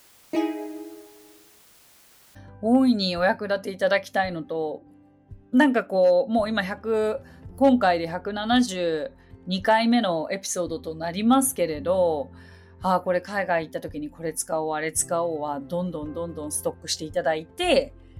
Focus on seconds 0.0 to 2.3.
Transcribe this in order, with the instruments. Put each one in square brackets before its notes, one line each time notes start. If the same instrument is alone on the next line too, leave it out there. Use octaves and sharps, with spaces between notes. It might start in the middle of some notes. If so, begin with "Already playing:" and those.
[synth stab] D#4 E4 G#4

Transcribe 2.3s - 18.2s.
大いにお役立ていただきたいのと、なんかこう、もう今100、今回で172回目のエピソードとなりますけれど、ああ、これ海外行った時にこれ使おう、あれ使おうは、どんどんどんどんストックしていただいて、